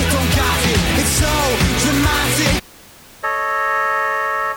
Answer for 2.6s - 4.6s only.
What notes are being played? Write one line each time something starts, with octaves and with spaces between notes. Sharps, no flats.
A4 C#5 D#5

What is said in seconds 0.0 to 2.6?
don't got it. It's so dramatic.